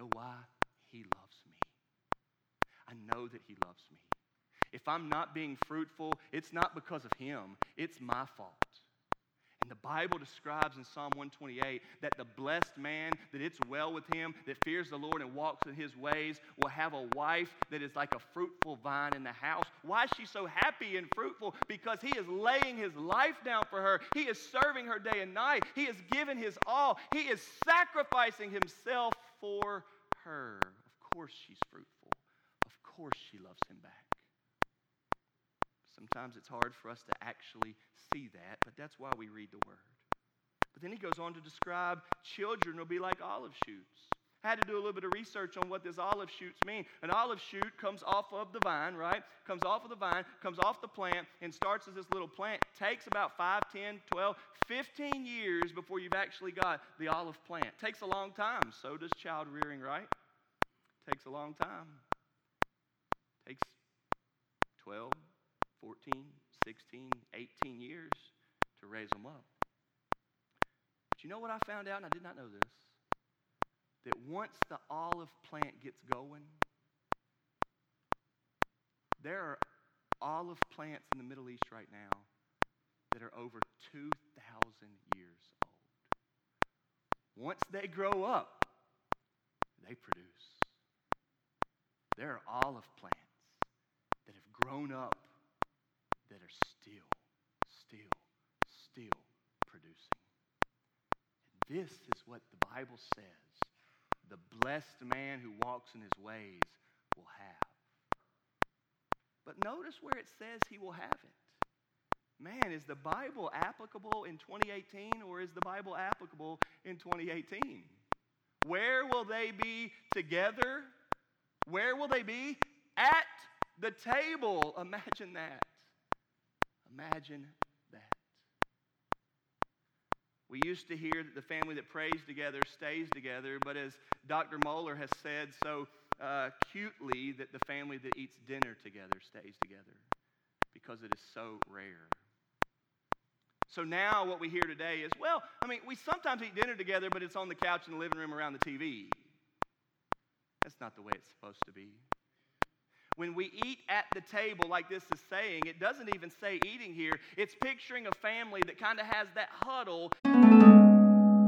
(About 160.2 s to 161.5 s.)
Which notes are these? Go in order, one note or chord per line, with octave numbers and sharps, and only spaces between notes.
C#4
B3
A3
A4
G#3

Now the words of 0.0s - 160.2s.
know why? He loves me. I know that He loves me. If I'm not being fruitful, it's not because of Him, it's my fault. And the Bible describes in Psalm 128 that the blessed man, that it's well with him, that fears the Lord and walks in his ways, will have a wife that is like a fruitful vine in the house. Why is she so happy and fruitful? Because he is laying his life down for her. He is serving her day and night. He is giving his all. He is sacrificing himself for her. Of course, she's fruitful. Of course, she loves him back. Sometimes it's hard for us to actually see that, but that's why we read the Word. But then he goes on to describe children will be like olive shoots. I had to do a little bit of research on what this olive shoots mean. An olive shoot comes off of the vine, right? Comes off of the vine, comes off the plant, and starts as this little plant. Takes about 5, 10, 12, 15 years before you've actually got the olive plant. Takes a long time. So does child rearing, right? Takes a long time. Takes 12, 14, 16, 18 years to raise them up. But you know what I found out, and I did not know this? That once the olive plant gets going, there are olive plants in the Middle East right now that are over 2,000 years old. Once they grow up, they produce. There are olive plants that have grown up that are still, still, still producing. This is what the Bible says the blessed man who walks in his ways will have. But notice where it says he will have it. Man, is the Bible applicable in 2018 or is the Bible applicable in 2018? Where will they be together? Where will they be? At the table. Imagine that. Imagine that. We used to hear that the family that prays together stays together, but as Dr. Mohler has said so uh, cutely, that the family that eats dinner together stays together because it is so rare. So now what we hear today is well, I mean, we sometimes eat dinner together, but it's on the couch in the living room around the TV. That's not the way it's supposed to be. When we eat at the table, like this is saying, it doesn't even say eating here. It's picturing a family that kind of has that huddle